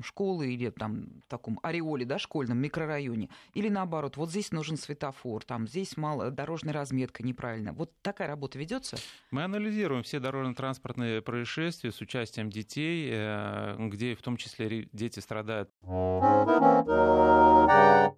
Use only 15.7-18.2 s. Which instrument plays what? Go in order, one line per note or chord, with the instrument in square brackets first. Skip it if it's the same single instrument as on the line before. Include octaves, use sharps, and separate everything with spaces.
[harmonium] F#2
G#2 C4 C#4
A#3 B3 D#4 E4 A#4
E3 A#3 C4 C#4
D#2 F#3 D#4 A#4
G2 C#3 D5 F#5 G5 A#5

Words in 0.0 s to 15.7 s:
школы или там, в таком ореоле да, школьном микрорайоне? Или наоборот, вот здесь нужен светофор, там, здесь мало дорожная разметка неправильно. Вот такая работа ведется? Мы анализируем все дорожно-транспортные происшествия с участием детей, э, где в том числе дети страдают